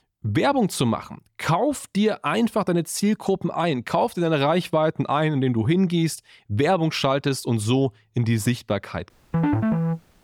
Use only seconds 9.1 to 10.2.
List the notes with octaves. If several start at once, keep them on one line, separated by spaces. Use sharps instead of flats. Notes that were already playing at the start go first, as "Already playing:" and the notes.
E3
D4
A2
A3
E3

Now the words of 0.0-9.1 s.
Werbung zu machen. Kauf dir einfach deine Zielgruppen ein. Kauf dir deine Reichweiten ein, indem du hingehst, Werbung schaltest und so in die Sichtbarkeit